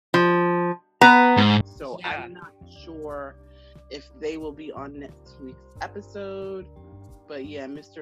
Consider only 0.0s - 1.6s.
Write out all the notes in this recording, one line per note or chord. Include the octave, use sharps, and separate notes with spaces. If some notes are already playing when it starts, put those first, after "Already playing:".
F3
B3 B4 A#5
G#2